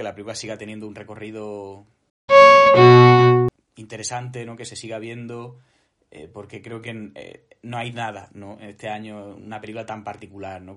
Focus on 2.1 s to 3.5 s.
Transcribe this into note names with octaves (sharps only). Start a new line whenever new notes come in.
C#5
B2 F#4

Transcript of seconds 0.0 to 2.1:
Que la película siga teniendo un recorrido